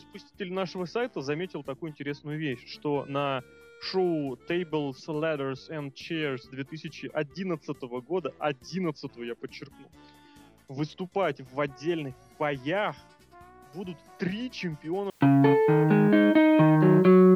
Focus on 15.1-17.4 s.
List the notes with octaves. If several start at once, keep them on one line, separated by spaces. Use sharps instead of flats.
C#3
A4
D#3
G#3
D#4
D#4
D#3
F#3
F#3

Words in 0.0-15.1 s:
посетителей нашего сайта заметил такую интересную вещь, что на шоу Tables, Ladders and Chairs 2011 года, 11 я подчеркну, выступать в отдельных боях будут три чемпиона